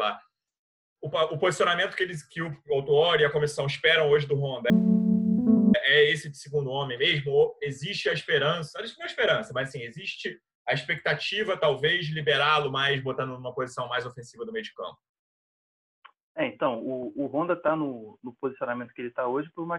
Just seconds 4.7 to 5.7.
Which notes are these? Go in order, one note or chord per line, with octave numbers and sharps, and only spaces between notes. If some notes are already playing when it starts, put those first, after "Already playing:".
Already playing: F#3 A3
B3
A3
G3